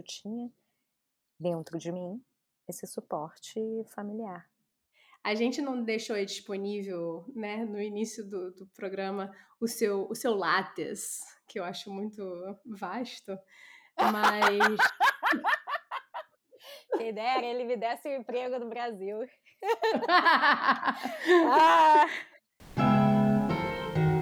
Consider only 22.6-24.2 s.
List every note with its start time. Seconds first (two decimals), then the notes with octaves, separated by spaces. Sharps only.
22.77 C#3 G#3 B3 E5 G5
23.49 A4 A#4 C5
23.95 D#3 F#4